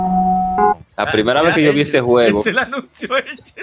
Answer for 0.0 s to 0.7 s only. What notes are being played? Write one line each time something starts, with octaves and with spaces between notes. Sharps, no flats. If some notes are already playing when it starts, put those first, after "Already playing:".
Already playing: F#3
G#3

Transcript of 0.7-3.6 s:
La primera vez que yo vi ese juego, el anuncio